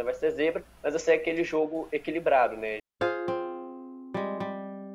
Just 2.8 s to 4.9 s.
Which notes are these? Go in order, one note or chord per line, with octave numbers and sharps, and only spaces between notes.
F4 G#4 C5 F5
C4
G3 G#3
G3